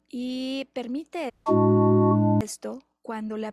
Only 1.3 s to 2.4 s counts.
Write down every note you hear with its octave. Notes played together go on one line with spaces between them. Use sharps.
A2 G#3 D4 F#4